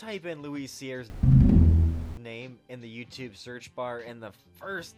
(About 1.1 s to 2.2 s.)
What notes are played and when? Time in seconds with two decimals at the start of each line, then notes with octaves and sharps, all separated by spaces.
1.23 C3
1.32 G3
1.40 F#3
1.49 E2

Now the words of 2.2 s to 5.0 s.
name in the YouTube search bar, and the first